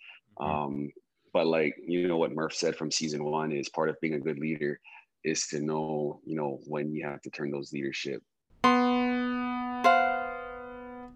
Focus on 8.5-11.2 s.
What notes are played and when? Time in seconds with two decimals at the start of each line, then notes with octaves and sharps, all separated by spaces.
8.64 B3 C6
9.84 C5 F5 F#5